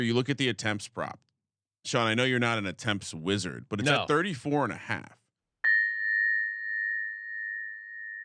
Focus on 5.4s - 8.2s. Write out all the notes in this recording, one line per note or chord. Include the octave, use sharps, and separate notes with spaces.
A6 A#6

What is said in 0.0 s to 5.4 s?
You look at the attempts prop, Sean. I know you're not an attempts wizard, but it's No. at 34 and a half.